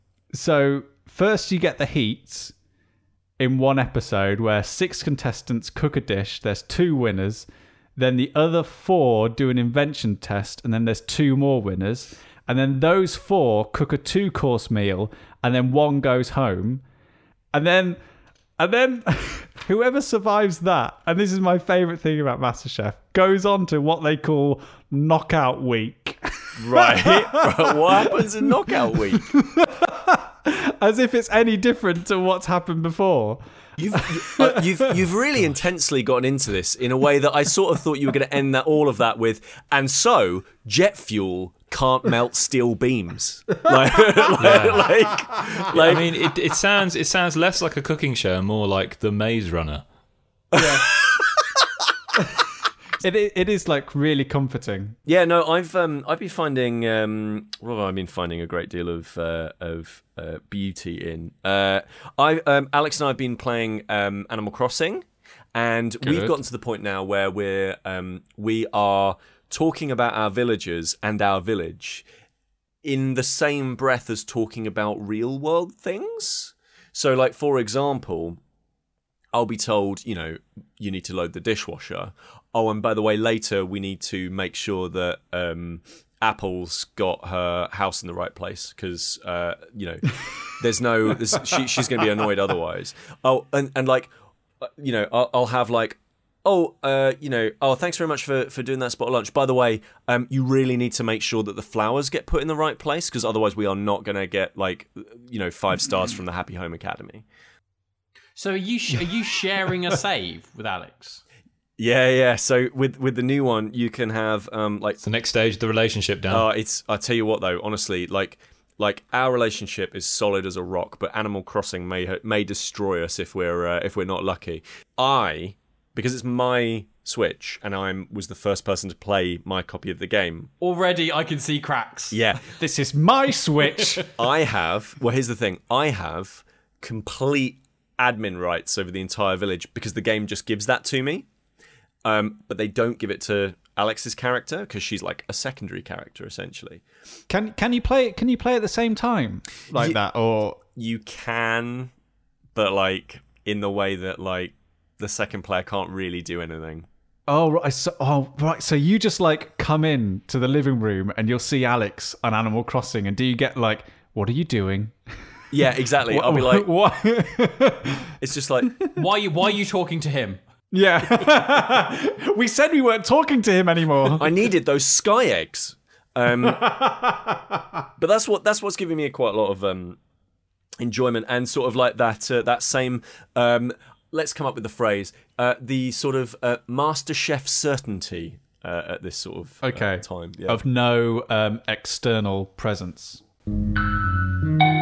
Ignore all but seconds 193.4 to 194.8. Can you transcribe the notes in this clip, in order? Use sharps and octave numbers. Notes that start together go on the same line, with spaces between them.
F#1 G#2
E6 F#6
F#2 F#3
D#3
F4 F#5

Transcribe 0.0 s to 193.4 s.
so first you get the heats in one episode where six contestants cook a dish. There's two winners. Then the other four do an invention test, and then there's two more winners. And then those four cook a two course meal, and then one goes home. And then, and then, whoever survives that, and this is my favorite thing about MasterChef, goes on to what they call knockout week. right. right. What happens in knockout week? As if it's any different to what's happened before. You've uh, you've you've really intensely gotten into this in a way that I sort of thought you were going to end that all of that with, and so jet fuel can't melt steel beams. Like, like, like, like- I mean, it, it sounds it sounds less like a cooking show, more like the Maze Runner. It, it is like really comforting. yeah, no, I've um I've been finding um well I've been finding a great deal of uh, of uh, beauty in uh I um Alex and I have been playing um Animal Crossing, and we've gotten to the point now where we're um we are talking about our villagers and our village in the same breath as talking about real world things. So, like for example, I'll be told, you know, you need to load the dishwasher. Oh, and by the way, later we need to make sure that um, Apple's got her house in the right place because, uh, you know, there's no, there's, she, she's going to be annoyed otherwise. Oh, and, and like, uh, you know, I'll, I'll have like, oh, uh, you know, oh, thanks very much for, for doing that spot of lunch. By the way, um, you really need to make sure that the flowers get put in the right place because otherwise we are not going to get like, you know, five stars from the Happy Home Academy. So are you sh- are you sharing a save with Alex? Yeah, yeah. So with with the new one, you can have um like It's the next stage of the relationship, Dan. Oh, it's. I tell you what, though, honestly, like, like our relationship is solid as a rock, but Animal Crossing may may destroy us if we're uh, if we're not lucky. I, because it's my Switch, and I was the first person to play my copy of the game. Already, I can see cracks. Yeah, This is my Switch. I have. Well, here's the thing: I have complete admin rights over the entire village because the game just gives that to me. Um, but they don't give it to Alex's character because she's like a secondary character essentially. can can you play? Can you play at the same time like Ye- that? Or you can, but like in the way that like the second player can't really do anything. oh right, so, oh right. So you just like come in to the living room and you'll see Alex on Animal Crossing, and do you get like, what are you doing? Yeah, exactly. I'll be like, what? it's just like, Why are you? Why are you talking to him? Yeah. we said we weren't talking to him anymore. I needed those sky eggs. Um, but that's what that's what's giving me quite a lot of um, enjoyment and sort of like that uh, that same. Um, let's come up with the phrase: uh, the sort of uh, master chef certainty uh, at this sort of uh, Okay. time. Yeah. Of no um, external presence.